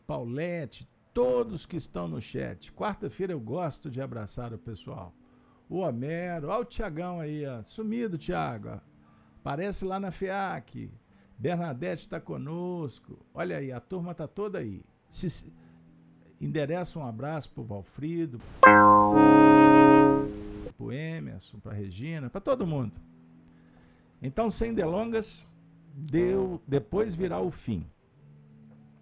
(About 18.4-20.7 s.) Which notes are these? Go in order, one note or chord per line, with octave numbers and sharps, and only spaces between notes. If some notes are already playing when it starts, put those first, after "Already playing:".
G#2 C5
C#3 D#4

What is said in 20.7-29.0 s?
para o Emerson, para a Regina, para todo mundo. Então, sem delongas, deu, depois virá o fim.